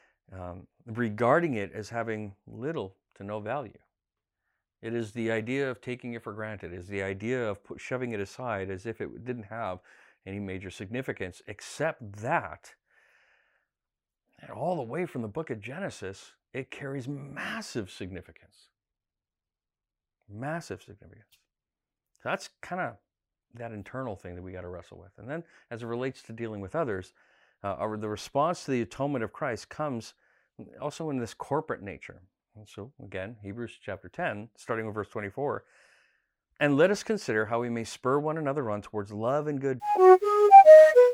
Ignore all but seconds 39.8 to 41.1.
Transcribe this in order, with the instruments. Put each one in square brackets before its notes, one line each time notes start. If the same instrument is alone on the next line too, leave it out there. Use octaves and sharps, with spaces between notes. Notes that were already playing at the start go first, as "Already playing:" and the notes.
[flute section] G#5
F#4
G#4
G5
D#5
B4